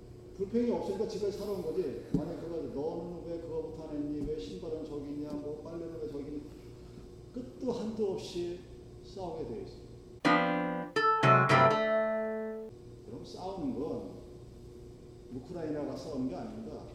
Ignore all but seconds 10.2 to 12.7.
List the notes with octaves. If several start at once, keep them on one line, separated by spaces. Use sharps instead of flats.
F3 B3 C4 D4
A4
C3 F#3 G#3
G2 C3 F#3 G3 A3 C4
A3